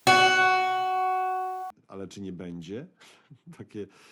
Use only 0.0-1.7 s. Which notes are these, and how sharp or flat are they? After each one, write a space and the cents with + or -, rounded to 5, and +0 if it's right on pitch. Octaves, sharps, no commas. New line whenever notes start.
F#4 +10